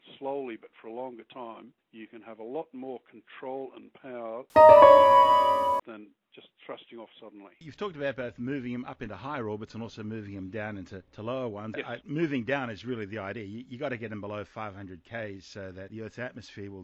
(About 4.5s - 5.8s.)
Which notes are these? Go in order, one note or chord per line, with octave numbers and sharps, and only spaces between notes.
D#5 A#5
D5
B5
C#5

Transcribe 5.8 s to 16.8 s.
than just thrusting off suddenly. You've talked about both moving them up into higher orbits and also moving them down into to lower ones. Yes. Uh, moving down is really the idea. You, you got to get them below 500 k's so that the Earth's atmosphere will